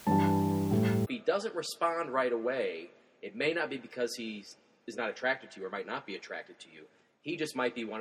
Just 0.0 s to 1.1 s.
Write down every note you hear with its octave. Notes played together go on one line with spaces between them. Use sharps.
G2 E3 G3 A5
A2 G3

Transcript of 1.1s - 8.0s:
he doesn't respond right away, it may not be because he is not attracted to you or might not be attracted to you. He just might be one